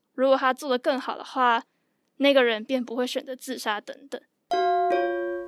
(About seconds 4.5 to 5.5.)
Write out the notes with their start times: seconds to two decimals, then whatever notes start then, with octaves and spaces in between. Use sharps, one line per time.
4.51 F#4 F5
4.91 F4 C#5